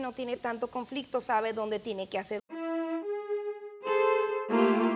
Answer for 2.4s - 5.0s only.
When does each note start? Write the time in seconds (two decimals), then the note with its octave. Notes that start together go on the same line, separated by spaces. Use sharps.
2.50 E4
3.04 G#4
3.83 G#4 A4 C5
4.49 A3 A#3 E4 F4 G4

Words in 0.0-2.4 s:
no tiene tanto conflicto, sabe dónde tiene que hacer